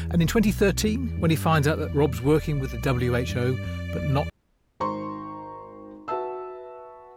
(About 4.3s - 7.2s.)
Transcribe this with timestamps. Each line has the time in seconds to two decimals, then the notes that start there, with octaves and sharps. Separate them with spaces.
4.80 G#1 C5 A#5 C6 C#6
6.08 F#4 B4 E5 A5 E6